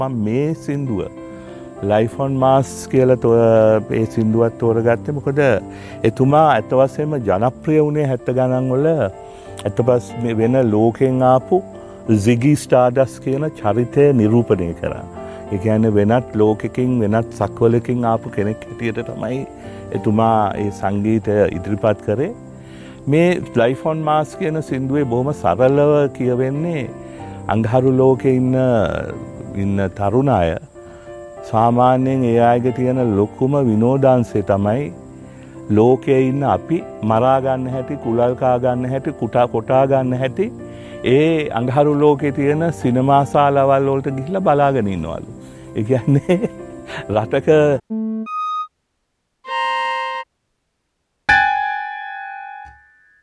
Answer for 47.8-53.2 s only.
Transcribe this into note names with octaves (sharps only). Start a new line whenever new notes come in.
A3
D#6
C5 A#5
G5 G#5 F#6 G#6 A6 D7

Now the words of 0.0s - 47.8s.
ම මේ සින්දුව ලයිෆොන් මාස් කියල ඒ සින්දුවත් තෝරගත්ත මොකොද එතුමා ඇතවසේම ජනප්‍රිය වුණේ හැත්ත ගණන්වල ඇත පස් වෙන ලෝකෙන් ආපු සිගී ස්ටාඩස් කියන චරිතය නිරූපණය කරා. එකඇන වෙනත් ලෝකකින් වෙනත් සක්වලකින් ආපු කෙනෙක් හැටියට තමයි එතුමා ඒ සංගීතය ඉදිරිපත් කරේ මේ ලයිෆොන් මාස් කියන සින්දුවේ බොහොම සරල්ලව කියවෙන්නේ අංහරු ලෝකෙ ඉන්න ඉන්න තරුණ අය සාමාන්‍යයෙන් ඒ අයග තියෙන ලොක්කුම විනෝධන්සේ තමයි ලෝකයේ ඉන්න අපි මරාගන්න හැටි කුලල්කාගන්න හැටි කුටා කොටාගන්න හැටි ඒ අංහරු ලෝකෙ තියෙන සිනමාසාලවල් වෝල්ට ගිහිල බලාගෙන ඉන්නවලු. එකන්නේ රටක